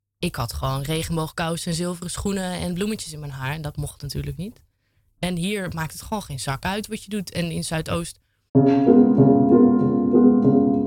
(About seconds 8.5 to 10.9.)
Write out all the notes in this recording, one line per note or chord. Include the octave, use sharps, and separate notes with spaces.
C#3
G#3 B3 F4 A#4
C#3
G#3 B3 F4 A#4
C#3
G#3 B3 F4 A#4
C#3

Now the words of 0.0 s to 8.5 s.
ik had gewoon regenboogkousen en zilveren schoenen en bloemetjes in mijn haar. En dat mocht natuurlijk niet. En hier maakt het gewoon geen zak uit wat je doet. En in Zuidoost,